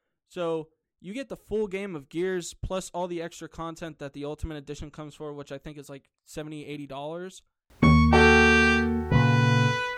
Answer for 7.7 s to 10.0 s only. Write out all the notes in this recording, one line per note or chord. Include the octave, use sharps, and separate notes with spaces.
D#2 A#3 C#6
F#4 G4 A4 G5
A#2 C#3 B4